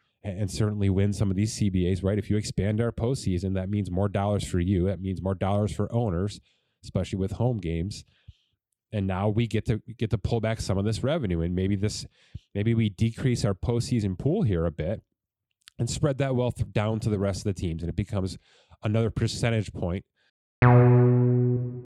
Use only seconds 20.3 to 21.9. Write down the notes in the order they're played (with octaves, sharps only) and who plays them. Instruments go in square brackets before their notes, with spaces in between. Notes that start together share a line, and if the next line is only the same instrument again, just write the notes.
[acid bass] B2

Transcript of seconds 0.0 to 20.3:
and certainly win some of these CBAs, right? If you expand our postseason, that means more dollars for you. That means more dollars for owners, especially with home games. And now we get to get to pull back some of this revenue, and maybe this, maybe we decrease our postseason pool here a bit, and spread that wealth down to the rest of the teams, and it becomes another percentage point